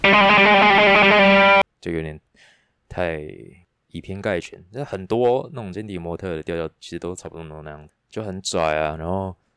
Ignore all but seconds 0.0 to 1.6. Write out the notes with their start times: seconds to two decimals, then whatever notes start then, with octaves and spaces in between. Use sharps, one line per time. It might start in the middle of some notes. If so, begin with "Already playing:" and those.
0.05 G3
0.13 G#3
0.21 G3
0.29 G#3
0.38 G3
0.45 G#3
0.54 G3
0.62 G#3
0.70 G3
0.78 G#3
0.87 G3
0.95 G#3
1.03 G3
1.10 G#3
1.19 G3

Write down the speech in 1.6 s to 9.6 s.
就有点太以偏概全。那很多那种健体模特的调调，其实都差不多都那样子，就很拽啊，然后